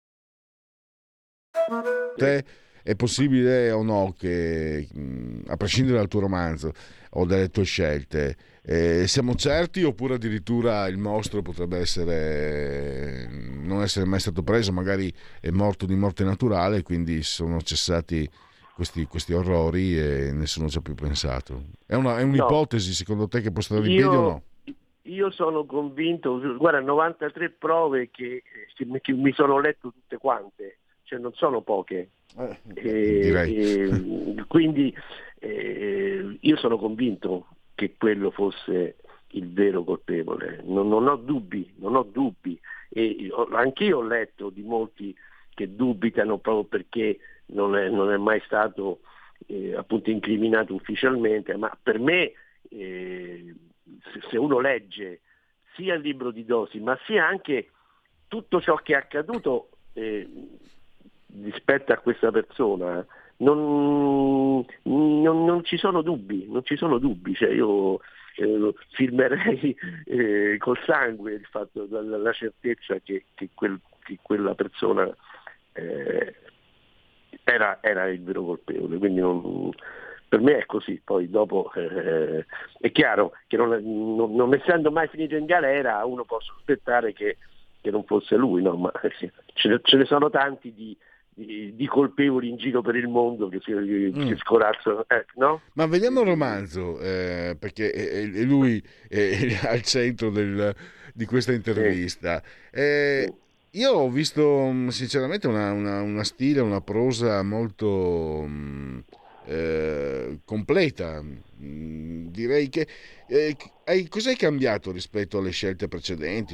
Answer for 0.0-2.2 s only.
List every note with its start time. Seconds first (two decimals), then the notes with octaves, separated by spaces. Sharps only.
1.55 E5
1.70 A#3
1.84 B4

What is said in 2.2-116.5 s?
te è possibile o no che, a prescindere dal tuo romanzo o dalle tue scelte, eh, siamo certi oppure addirittura il mostro potrebbe essere non essere mai stato preso, magari è morto di morte naturale quindi sono cessati questi, questi orrori e nessuno ci ha più pensato. È, una- è un'ipotesi secondo te che può stare in piedi o no? Io sono convinto, guarda, 93 prove che, mi- che mi sono letto tutte quante, cioè non sono poche. E- direi. e quindi eh, io sono convinto che quello fosse il vero colpevole, non, non ho dubbi, non ho dubbi. E anch'io ho letto di molti che dubitano proprio perché non è, non è mai stato eh, appunto incriminato ufficialmente, ma per me eh, se- se uno legge sia il libro di Dosi, ma sia anche tutto ciò che è accaduto eh, rispetto a questa persona, non, non- non ci sono dubbi, non ci sono dubbi, cioè io eh, filmerei eh, col sangue il fatto, la, la certezza che, che quel- che quella persona eh, era, era il vero colpevole, quindi non- per me è così, poi dopo eh, è chiaro che non, essendo mai finito in galera uno può sospettare che, che non fosse lui, no? ma ce ne sono tanti di, di- di colpevoli in giro per il mondo che, si, Mm. scorazzano, eh, no? Ma vediamo il romanzo, eh, perché è, è- lui è al centro del- di questa intervista. Eh, io ho visto mh, sinceramente una, una- una stile, una prosa molto mh, eh, completa. Mm, Direi che eh, hai- cos'hai cambiato rispetto alle scelte precedenti?